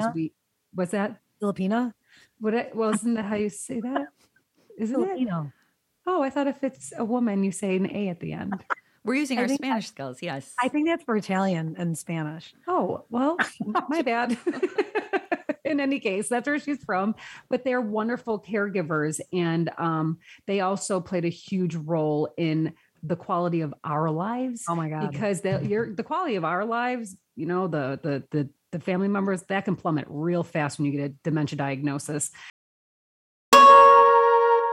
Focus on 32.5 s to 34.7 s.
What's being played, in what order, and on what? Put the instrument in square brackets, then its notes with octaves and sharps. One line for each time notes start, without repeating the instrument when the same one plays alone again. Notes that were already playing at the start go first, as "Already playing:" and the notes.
[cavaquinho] C#5
[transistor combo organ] A#4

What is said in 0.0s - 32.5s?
Filipina? We what's that? Filipina? What? I, well, isn't that how you say that? Isn't it? Filipino. Oh, I thought if it's a woman, you say an A at the end. We're using I our think Spanish skills. Yes. I think that's for Italian and Spanish. Oh, well, my bad. In any case, that's where she's from. But they're wonderful caregivers. And um, they also played a huge role in the quality of our lives. Oh my God. Because the your the quality of our lives, you know, the the the the family members, that can plummet real fast when you get a dementia diagnosis.